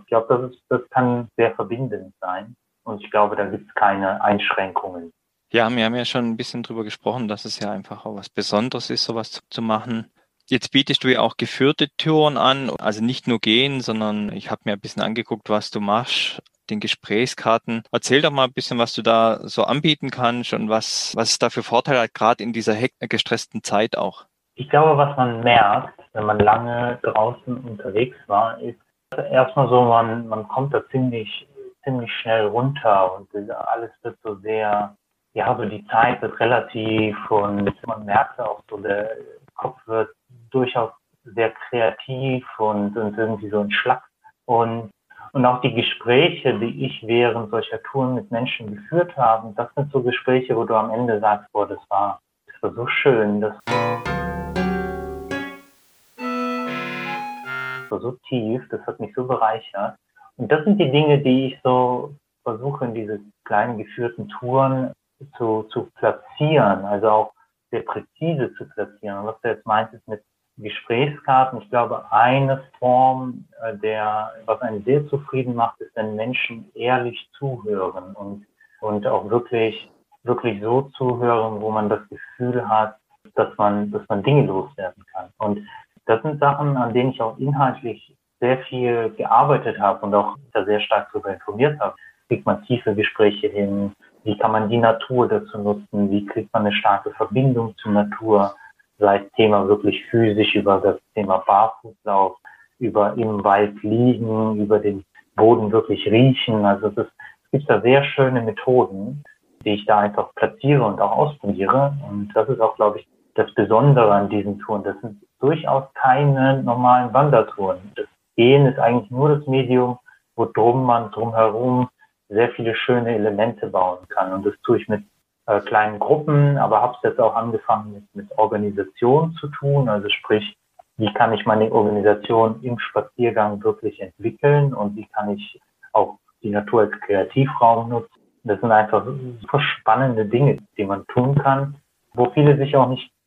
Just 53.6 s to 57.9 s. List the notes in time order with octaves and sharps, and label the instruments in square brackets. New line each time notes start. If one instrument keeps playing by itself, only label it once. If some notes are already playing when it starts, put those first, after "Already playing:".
[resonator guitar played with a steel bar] A#2 D3 B4
[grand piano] D1 B4 F6 [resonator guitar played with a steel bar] F3
[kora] F#3 C#4 [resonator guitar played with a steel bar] G4
[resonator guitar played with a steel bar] C#4 [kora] C#5
[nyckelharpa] B3 E5 [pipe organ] A5
[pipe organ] D3 F#3 F4
[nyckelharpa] G#5
[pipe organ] C3 [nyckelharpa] F5